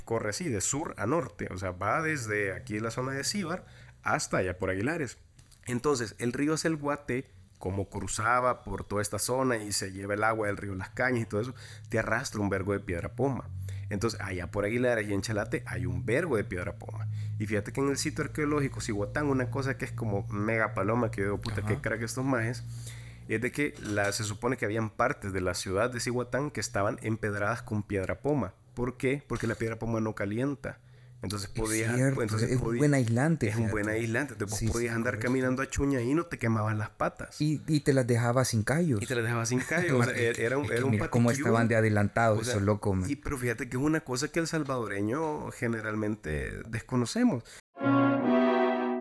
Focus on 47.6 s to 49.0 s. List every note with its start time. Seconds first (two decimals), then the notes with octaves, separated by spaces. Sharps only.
47.79 B2 C#4 F4 C#5
48.23 B3 D#4 F#4 G4 E5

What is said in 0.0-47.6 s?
corre así, de sur a norte, o sea, va desde aquí en la zona de Cíbar hasta allá por Aguilares. Entonces, el río Selguate, como cruzaba por toda esta zona y se lleva el agua del río Las Cañas y todo eso, te arrastra un vergo de piedra poma. Entonces, allá por Aguilares y en Chalate hay un vergo de piedra poma. Y fíjate que en el sitio arqueológico Cihuatán, una cosa que es como mega paloma, que yo digo, puta, que crack estos majes, es de que la, se supone que habían partes de la ciudad de Cihuatán que estaban empedradas con piedra poma. ¿Por qué? Porque la piedra poma no calienta. Entonces podías. entonces es un buen aislante. Es un buen aislante. Entonces podías andar caminando a chuña y no te quemaban las patas. Y, y, te las dejaba sin callos. Y te las dejaba sin callos. era, un, era un Como estaban de adelantados, eso loco. Y pero fíjate que es una cosa que el salvadoreño generalmente desconocemos.